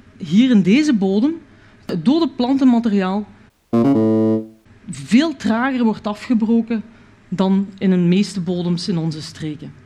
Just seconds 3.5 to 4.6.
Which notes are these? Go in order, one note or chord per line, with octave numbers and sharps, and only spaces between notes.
A#2
C#3
A2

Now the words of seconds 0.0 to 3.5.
hier in deze bodem het dode plantenmateriaal